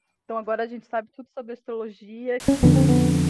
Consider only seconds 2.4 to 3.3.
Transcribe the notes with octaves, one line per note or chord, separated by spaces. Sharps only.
C#4
F2 D3 B3
C4
B3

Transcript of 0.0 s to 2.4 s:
Então agora a gente sabe tudo sobre astrologia.